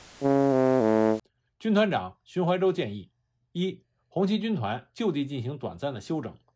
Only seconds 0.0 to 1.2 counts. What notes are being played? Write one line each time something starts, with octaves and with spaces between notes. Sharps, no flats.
C#3
C3
A2